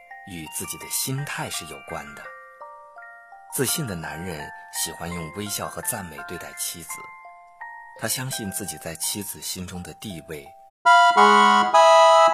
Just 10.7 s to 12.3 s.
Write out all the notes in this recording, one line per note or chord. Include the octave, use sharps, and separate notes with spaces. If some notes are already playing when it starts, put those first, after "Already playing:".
F5 B5 F6
G#3 G#4 F#5 B5 C#6 F6
E5 G#5 B5 D#6 E6